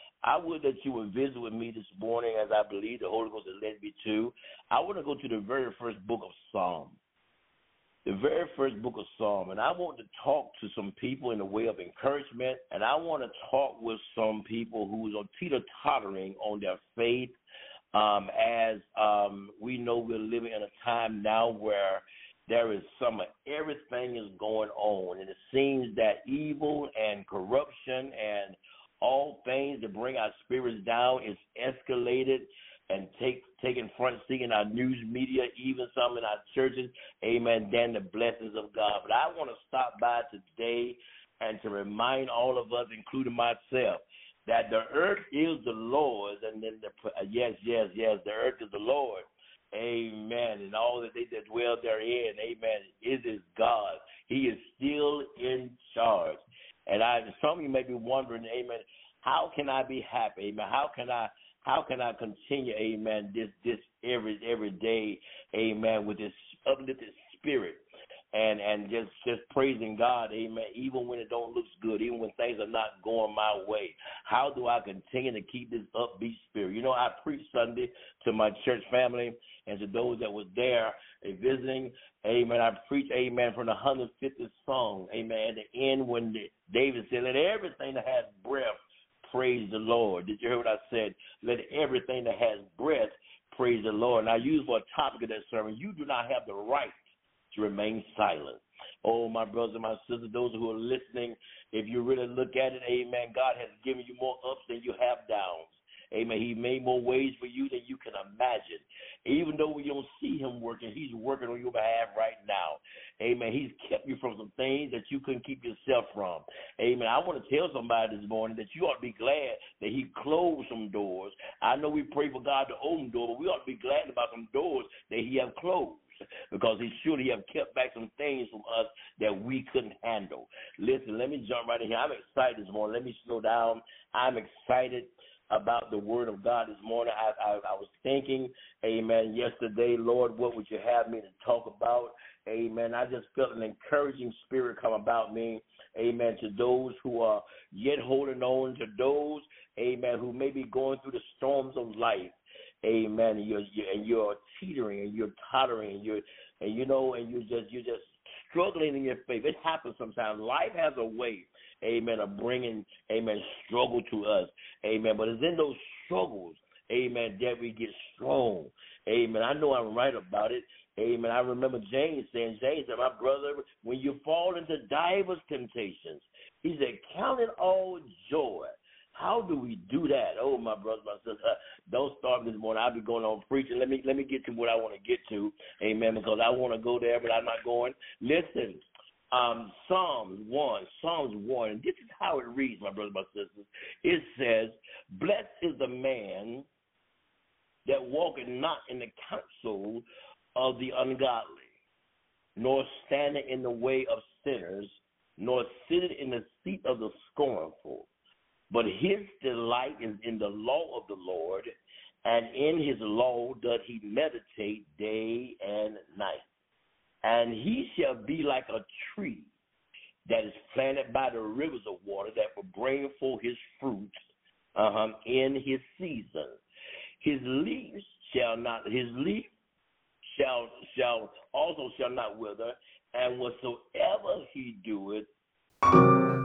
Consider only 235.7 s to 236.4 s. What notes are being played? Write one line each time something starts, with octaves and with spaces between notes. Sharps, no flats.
C#6
C3 D#3 F#3 D6